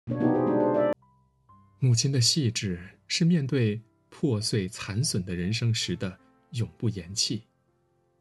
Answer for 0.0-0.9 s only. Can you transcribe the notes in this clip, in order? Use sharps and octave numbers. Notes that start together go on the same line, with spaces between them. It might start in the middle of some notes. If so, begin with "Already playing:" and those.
B2 A#3 D4 C#5
C3 B3 D#4 E4 G4
G#4 C5
G#3 D4 D#4
C5
D5 E5